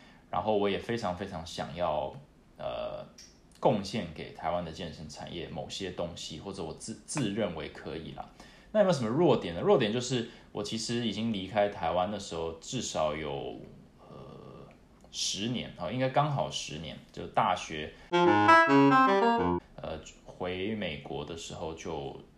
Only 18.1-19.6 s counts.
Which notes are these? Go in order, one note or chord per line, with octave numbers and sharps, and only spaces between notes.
F3
G#2
E4
C#3
C4
G3
A#3
F2